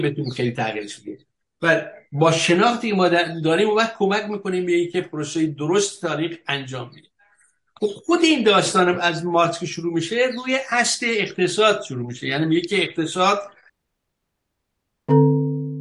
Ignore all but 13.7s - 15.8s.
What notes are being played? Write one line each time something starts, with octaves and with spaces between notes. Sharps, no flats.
D3 C4 A4 A#5